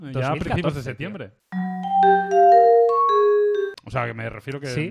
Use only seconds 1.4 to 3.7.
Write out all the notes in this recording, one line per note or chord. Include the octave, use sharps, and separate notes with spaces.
F#3
G5
G4
F5
A#4
C#6
G#4
G4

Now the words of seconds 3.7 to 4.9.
O sea, que me refiero que Sí.